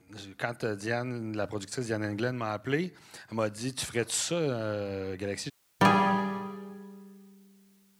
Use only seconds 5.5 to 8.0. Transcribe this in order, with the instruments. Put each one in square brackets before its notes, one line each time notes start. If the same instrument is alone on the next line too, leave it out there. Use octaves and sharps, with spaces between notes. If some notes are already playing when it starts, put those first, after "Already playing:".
[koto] G3 G#4